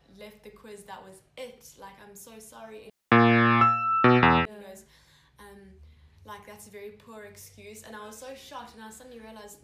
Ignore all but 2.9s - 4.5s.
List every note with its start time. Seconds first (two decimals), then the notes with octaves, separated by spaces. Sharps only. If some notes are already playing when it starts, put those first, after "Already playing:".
3.12 A#2
3.61 E6
4.04 B2
4.23 E2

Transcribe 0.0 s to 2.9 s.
left the quiz, that was it. Like, I'm so sorry.